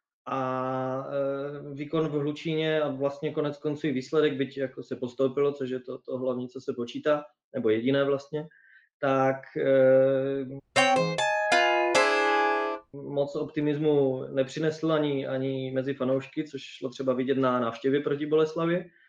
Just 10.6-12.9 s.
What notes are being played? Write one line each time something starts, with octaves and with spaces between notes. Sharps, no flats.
C4 C#5 G5
G#2 E3 C5
D#5 G#5 A5
F4 B4
D4 E4 G#4 C5 G#5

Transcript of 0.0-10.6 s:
a e, výkon v Hlučíně a vlastně konec konců i výsledek, byť jako se postoupilo, což je to, to hlavní, co se počítá, nebo jediné vlastně, tak e,